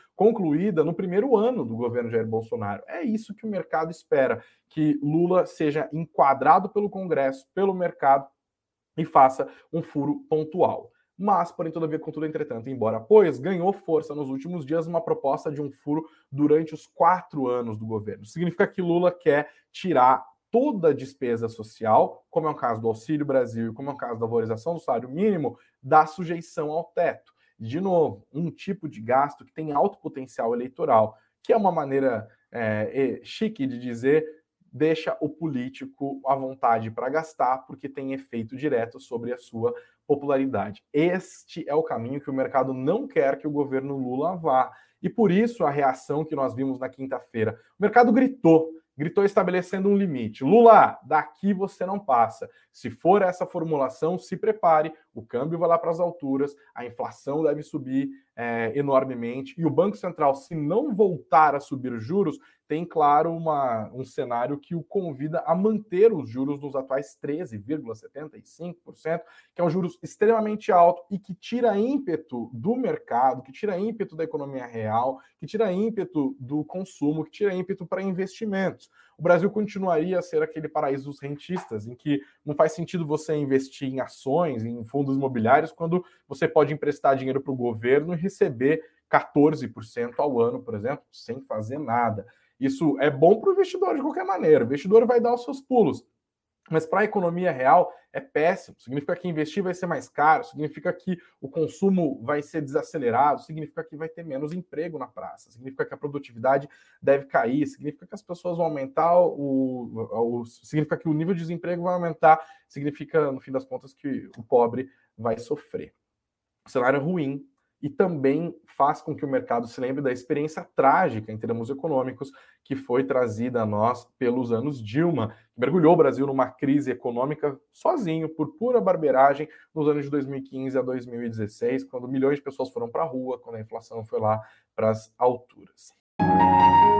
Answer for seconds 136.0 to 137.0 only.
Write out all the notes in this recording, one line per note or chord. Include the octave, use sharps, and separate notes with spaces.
F#2 D#3 F#3 G#5
A#5
A#5
G#3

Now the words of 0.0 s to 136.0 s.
concluída no primeiro ano do governo Jair Bolsonaro. É isso que o mercado espera, que Lula seja enquadrado pelo Congresso, pelo mercado e faça um furo pontual. Mas, porém, todavia, contudo, entretanto, embora pois ganhou força nos últimos dias uma proposta de um furo durante os quatro anos do governo. Significa que Lula quer tirar toda a despesa social, como é o caso do Auxílio Brasil e como é o caso da valorização do salário mínimo, da sujeição ao teto. De novo, um tipo de gasto que tem alto potencial eleitoral, que é uma maneira é, chique de dizer deixa o político à vontade para gastar, porque tem efeito direto sobre a sua popularidade. Este é o caminho que o mercado não quer que o governo Lula vá. E por isso a reação que nós vimos na quinta-feira. O mercado gritou gritou estabelecendo um limite. Lula, daqui você não passa. Se for essa formulação, se prepare, o câmbio vai lá para as alturas, a inflação deve subir é, enormemente, e o Banco Central, se não voltar a subir os juros, tem, claro, uma, um cenário que o convida a manter os juros nos atuais 13,75%, que é um juros extremamente alto e que tira ímpeto do mercado, que tira ímpeto da economia real, que tira ímpeto do consumo, que tira ímpeto para investimentos. O Brasil continuaria a ser aquele paraíso dos rentistas, em que não faz sentido você investir em ações, em fundos imobiliários, quando você pode emprestar dinheiro para o governo e receber 14% ao ano, por exemplo, sem fazer nada. Isso é bom para o investidor de qualquer maneira. O investidor vai dar os seus pulos. Mas para a economia real é péssimo. Significa que investir vai ser mais caro, significa que o consumo vai ser desacelerado, significa que vai ter menos emprego na praça, significa que a produtividade deve cair, significa que as pessoas vão aumentar o, o significa que o nível de desemprego vai aumentar, significa, no fim das contas, que o pobre vai sofrer. O cenário ruim e também faz com que o mercado se lembre da experiência trágica em termos econômicos que foi trazida a nós pelos anos Dilma, que mergulhou o Brasil numa crise econômica sozinho, por pura barbeiragem, nos anos de 2015 a 2016, quando milhões de pessoas foram para a rua, quando a inflação foi lá para as alturas.